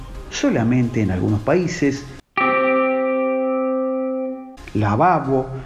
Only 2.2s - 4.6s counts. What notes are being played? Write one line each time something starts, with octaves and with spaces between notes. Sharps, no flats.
C4 G4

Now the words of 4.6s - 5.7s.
lavabo,